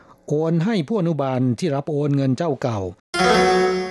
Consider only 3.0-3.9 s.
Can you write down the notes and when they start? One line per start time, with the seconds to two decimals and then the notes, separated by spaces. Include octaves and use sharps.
3.14 F4
3.19 F#3
3.24 B3
3.29 A3
3.34 F#3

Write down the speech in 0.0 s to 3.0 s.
โอนให้ผู้อนุบาลที่รับโอนเงินเจ้าเก่า